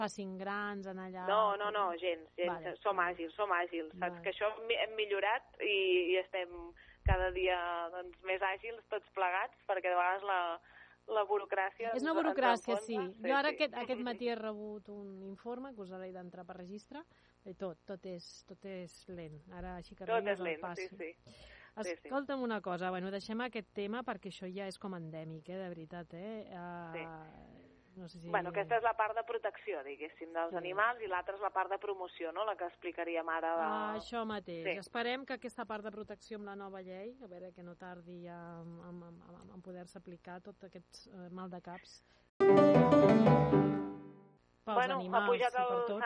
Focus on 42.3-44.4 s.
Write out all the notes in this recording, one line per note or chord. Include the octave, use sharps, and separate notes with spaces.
G4
D3 G3
D4
E2 B3
D4
D3 G3
A3
D2 B3
D3 G3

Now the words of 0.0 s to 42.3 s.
facin grans en allà... No, no, no, gens, gens. Vale. Som àgils, som àgils. Saps Vale. que això hem, millorat i, i estem cada dia doncs, més àgils tots plegats, perquè de vegades la, la burocràcia... És una burocràcia, sí. enfonsa. Jo ara aquest, aquest matí he rebut un informe que us hauré d'entrar per registre i tot, tot és, tot és lent. Ara així que Tot és lent, sí, sí. Sí, sí. Escolta'm una cosa, bueno, deixem aquest tema perquè això ja és com endèmic, eh, de veritat, eh? Uh, No sé si... Bueno, aquesta és la part de protecció, diguéssim, dels Sí. animals i l'altra és la part de promoció, no?, la que explicaríem ara. De... Ah, això mateix. Sí. Esperem que aquesta part de protecció amb la nova llei, a veure que no tardi en, en, en, poder-se aplicar tots aquests eh, mal de caps